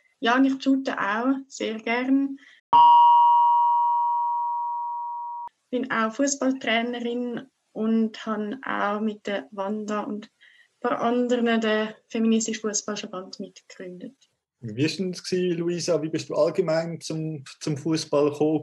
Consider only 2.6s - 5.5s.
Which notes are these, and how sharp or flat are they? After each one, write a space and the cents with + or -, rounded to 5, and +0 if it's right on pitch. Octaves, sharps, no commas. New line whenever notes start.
A#5 +35 C#6 +0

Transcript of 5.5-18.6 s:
bin auch Fußballtrainerin und habe auch mit der Wanda und ein paar anderen den feministischen Fußballverband mitgegründet. Wie war gewesen, Luisa? Wie bist du allgemein zum, zum Fußball gekommen?